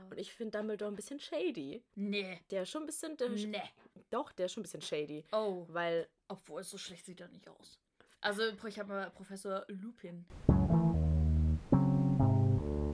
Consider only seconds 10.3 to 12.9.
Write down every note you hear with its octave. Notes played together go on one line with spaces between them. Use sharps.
C#2 F#2 A2 F#3
D#3 E3 G#3 A3
D#2
C#3 F#3 C4
G#2 C3
D2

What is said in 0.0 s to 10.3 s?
Und ich finde Dumbledore ein bisschen shady. Nee. Der ist schon ein bisschen. Der Nee. Doch, der ist schon ein bisschen shady. Oh. Weil Obwohl, so schlecht sieht er nicht aus. Also, ich habe mal Professor Lupin.